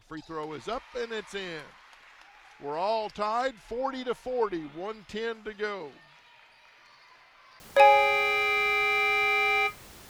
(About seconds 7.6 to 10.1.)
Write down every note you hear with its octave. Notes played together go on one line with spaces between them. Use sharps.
G#4 C#5 G5 G#5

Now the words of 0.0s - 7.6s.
Free throw is up and it's in. We're all tied 40 to 40, 110 to go.